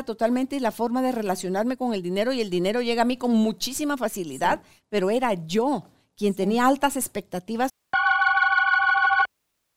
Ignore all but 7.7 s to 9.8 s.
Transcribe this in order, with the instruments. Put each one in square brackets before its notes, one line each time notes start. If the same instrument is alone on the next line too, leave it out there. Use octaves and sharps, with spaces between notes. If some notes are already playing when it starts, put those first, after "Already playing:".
[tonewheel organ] G5 C#6 F#6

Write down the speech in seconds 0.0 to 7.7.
totalmente y la forma de relacionarme con el dinero y el dinero llega a mí con muchísima facilidad, pero era yo quien tenía altas expectativas